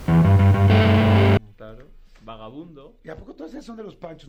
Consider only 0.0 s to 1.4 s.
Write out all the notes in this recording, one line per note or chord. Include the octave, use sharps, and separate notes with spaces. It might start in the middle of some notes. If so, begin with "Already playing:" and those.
E2
G2
G2
G2
G2 A3
G2
G2
G3